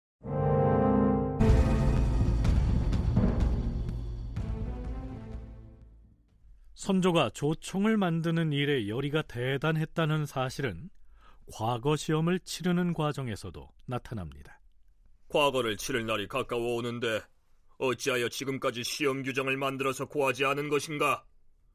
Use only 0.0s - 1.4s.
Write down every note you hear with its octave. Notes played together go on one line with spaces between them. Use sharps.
C2 G2 D3 G#3 A#3 C4